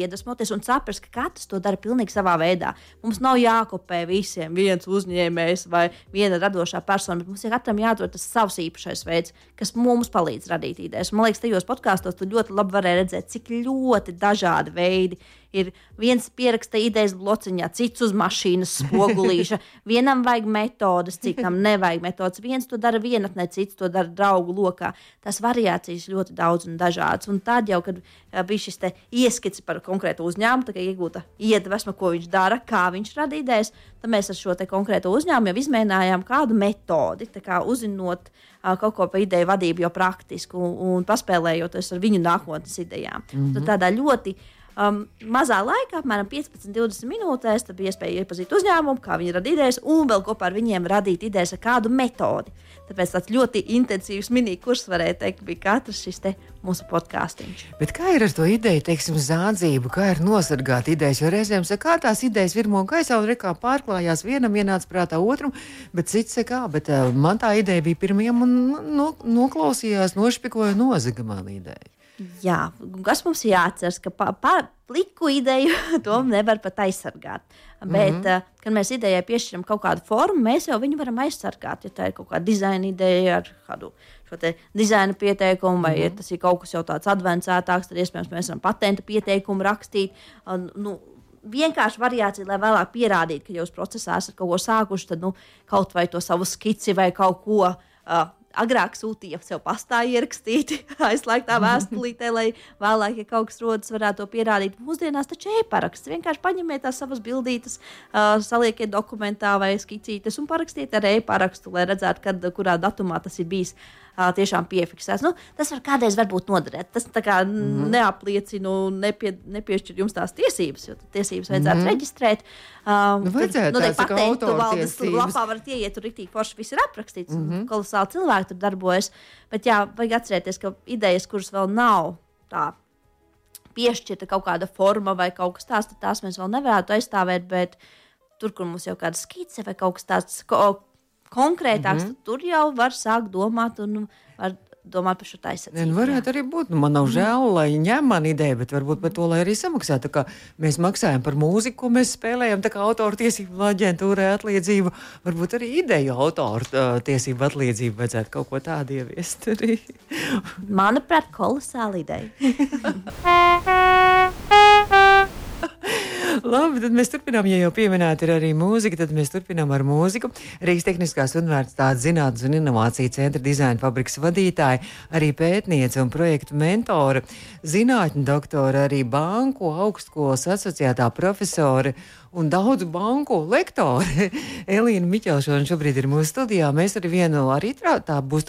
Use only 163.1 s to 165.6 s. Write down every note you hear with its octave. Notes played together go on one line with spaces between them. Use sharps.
F4
F#4
G#4
G4